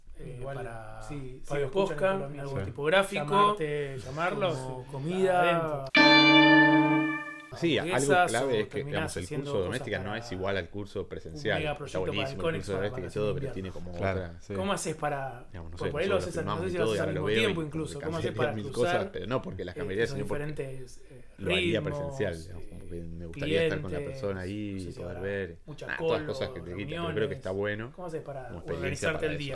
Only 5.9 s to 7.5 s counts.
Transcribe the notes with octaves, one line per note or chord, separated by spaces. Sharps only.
D3 D4 D#4 D5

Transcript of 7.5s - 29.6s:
Sí, algo clave o es que digamos, el haciendo curso doméstica no es igual al curso presencial. Está buenísimo el curso doméstica y todo, pero tiene como Claro, otra. sí. ¿Cómo haces para.? Digamos, no por sé, por ahí lo haces, no sé si y lo todo, haces y al mismo y tiempo como incluso. ¿Cómo haces para mil cruzar? cosas, pero no porque las cambiaría, esos sino porque diferentes eh, lo haría presencial. digamos, como que eh, me gustaría estar con la persona ahí y poder ver. mucha Nada, call todas cosas que te quitan, pero creo que está bueno. ¿Cómo haces para organizarte el día?